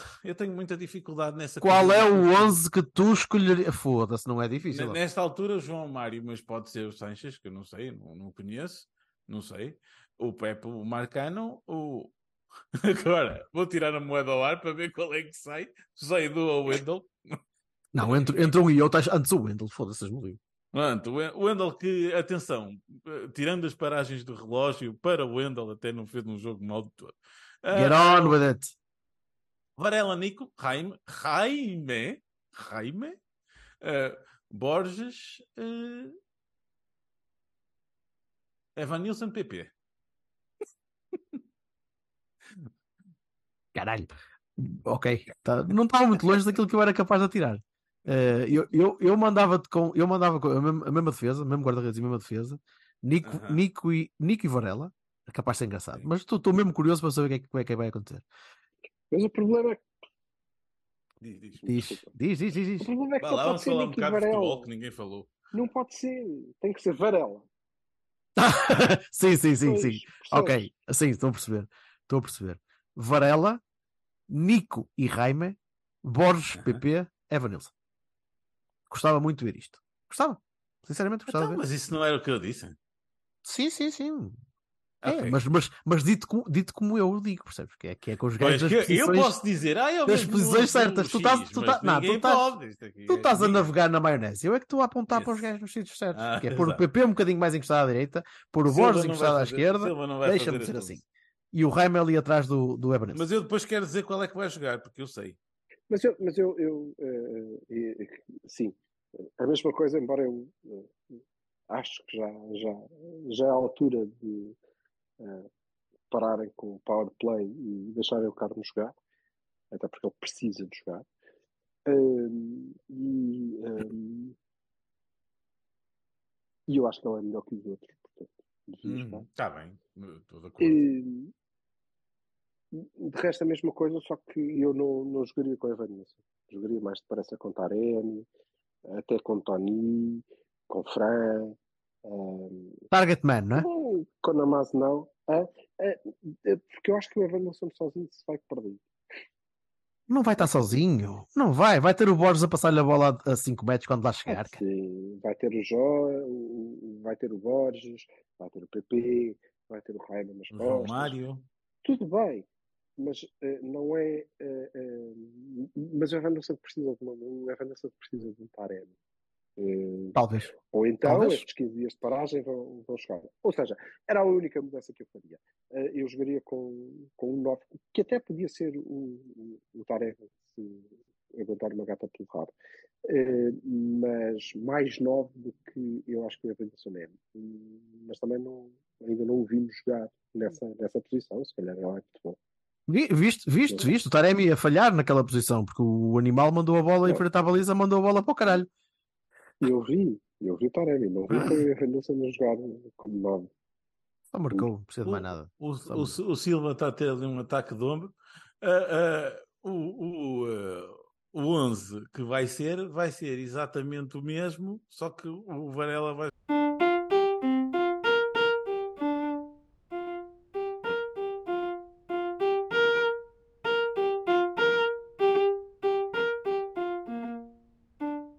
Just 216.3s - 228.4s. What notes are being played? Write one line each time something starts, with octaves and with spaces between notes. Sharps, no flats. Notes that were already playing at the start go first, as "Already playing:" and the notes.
D4
F4
G4
C4
F4
A#4
A#4
G4
D4
F4
G4
A#4
G4
F4
F4
G4
A#4
A#4
G4
F4
A#4
G4
G4
A#4
G4
F4
A#3
D4